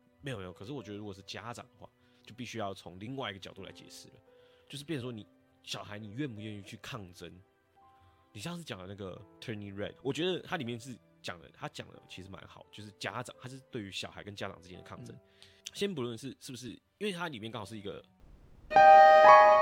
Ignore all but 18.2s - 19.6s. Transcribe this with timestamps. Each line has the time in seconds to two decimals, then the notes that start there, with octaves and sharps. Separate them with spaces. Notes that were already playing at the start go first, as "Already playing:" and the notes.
18.76 D#5 G5
19.24 G#5 B5 C#6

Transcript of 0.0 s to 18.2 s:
没有没有，可是我觉得如果是家长的话，就必须要从另外一个角度来解释了，就是变成说你小孩你愿不愿意去抗争？你上次讲的那个 Turning Red，我觉得它里面是讲的，他讲的其实蛮好，就是家长他是对于小孩跟家长之间的抗争。先不论是是不是，因为它里面刚好是一个